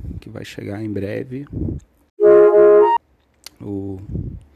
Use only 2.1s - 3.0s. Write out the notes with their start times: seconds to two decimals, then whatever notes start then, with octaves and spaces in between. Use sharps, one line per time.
2.19 F4 G#4 D#5
2.50 F4 G#4 D#5
2.81 A#5